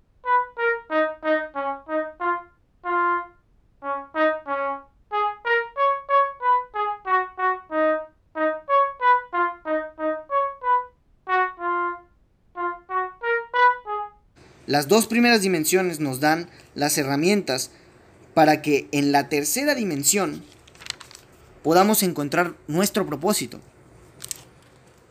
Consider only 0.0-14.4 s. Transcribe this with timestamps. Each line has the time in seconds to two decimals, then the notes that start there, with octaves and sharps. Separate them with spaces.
0.26 B4
0.58 A#4
0.90 D#4
1.24 D#4
1.55 C#4
1.88 D#4
2.20 F4
2.85 F4
3.83 C#4
4.15 D#4
4.47 C#4
5.12 G#4
5.45 A#4
5.77 C#5
6.09 C#5
6.41 B4
6.75 G#4
7.06 F#4
7.38 F#4
7.71 D#4
8.36 D#4
8.69 C#5
9.01 B4
9.33 F4
9.66 D#4
9.99 D#4
10.30 C#5
10.63 B4
11.28 F#4
11.60 F4
12.57 F4
12.90 F#4
13.23 A#4
13.54 B4
13.87 G#4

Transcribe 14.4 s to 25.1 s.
Las dos primeras dimensiones nos dan las herramientas para que en la tercera dimensión podamos encontrar nuestro propósito.